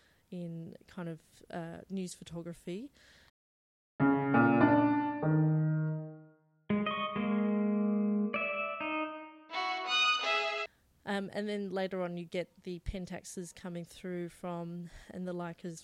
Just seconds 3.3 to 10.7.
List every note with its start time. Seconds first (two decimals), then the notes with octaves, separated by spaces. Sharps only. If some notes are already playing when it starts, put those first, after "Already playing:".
4.00 C#3
4.34 A#2
4.61 D4
5.22 D#3
6.70 G#3
6.86 D#5 C#6
7.16 G#3 A#3
8.34 D5 E5
8.81 D#4
9.50 E4 F#4
9.87 D#6 F#6
10.22 G#4 E5